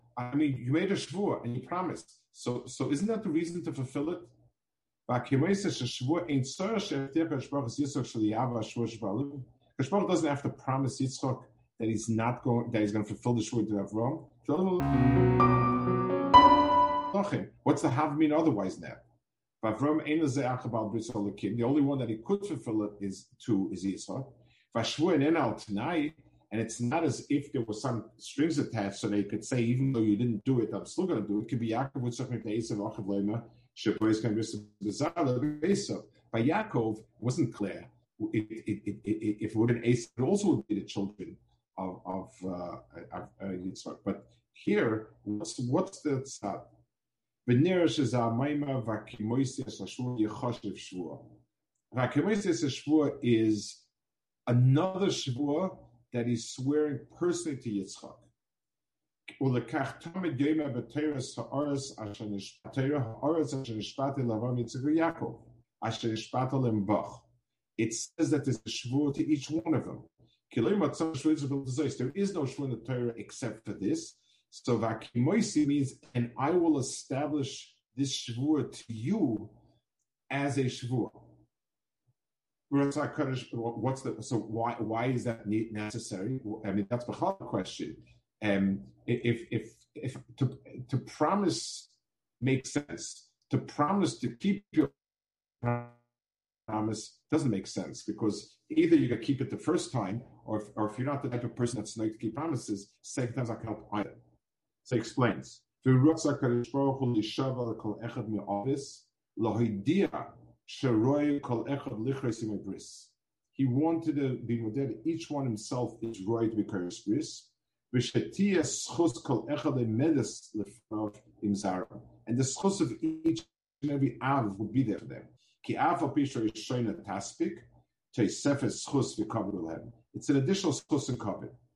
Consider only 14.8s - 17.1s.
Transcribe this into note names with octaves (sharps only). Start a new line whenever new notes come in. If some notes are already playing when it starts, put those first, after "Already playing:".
Already playing: C#2
B2
F#3
B2 D6
B2
F#3
C#4
D4 B5